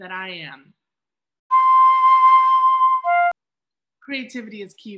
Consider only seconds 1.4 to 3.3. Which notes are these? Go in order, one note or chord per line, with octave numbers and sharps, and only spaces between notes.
C6
F5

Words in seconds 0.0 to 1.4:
that I am,